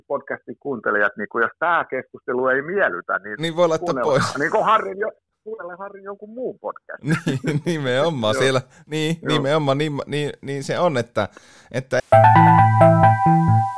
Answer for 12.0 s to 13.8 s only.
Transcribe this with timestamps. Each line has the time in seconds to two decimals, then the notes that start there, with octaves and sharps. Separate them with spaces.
12.12 A2 E5 G5
12.24 F#5 A5
12.35 E3 G5 B5
12.47 F#5 A5
12.58 A2 G5 B5
12.81 E3 E5 G5
13.03 A2 G5 B5
13.26 E3
13.48 A2